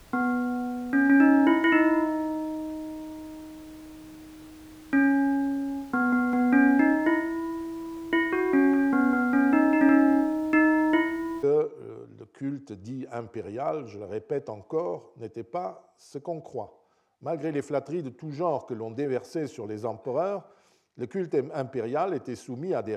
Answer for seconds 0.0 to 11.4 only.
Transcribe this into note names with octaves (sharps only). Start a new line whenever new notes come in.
B3
C#4
C#4
D#4
E4
E4
D#4
C#4
B3
B3
B3
C#4
D#4
E4
E4
F#4
C#4
C#4
B3
B3
C#4
D#4
D#4
C#4
D#4
D#4
E4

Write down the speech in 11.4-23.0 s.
euh, le culte dit impérial, je le répète encore, n'était pas ce qu'on croit. Malgré les flatteries de tout genre que l'on déversait sur les empereurs, le culte impérial était soumis à des